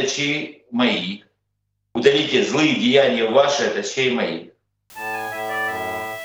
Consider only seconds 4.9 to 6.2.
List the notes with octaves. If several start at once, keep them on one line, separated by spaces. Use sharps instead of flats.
A2 A5
G#5
A2 E5
D5
F#2 E5